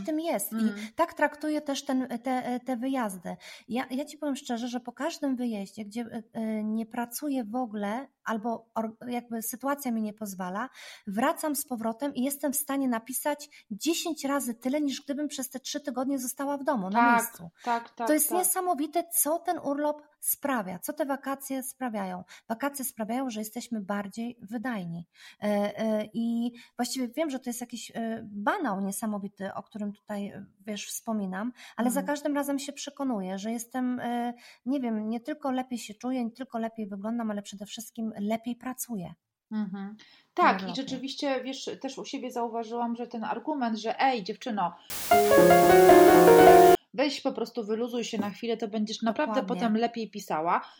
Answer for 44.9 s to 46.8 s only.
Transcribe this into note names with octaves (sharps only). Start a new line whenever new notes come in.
G#3 F5
C#5
F3
F5
F3
F#4
D#4 F4
F#4
F3
A#4
F3 F#4
F4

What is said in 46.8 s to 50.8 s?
weź po prostu wyluzuj się na chwilę, to będziesz naprawdę Dokładnie. potem lepiej pisała.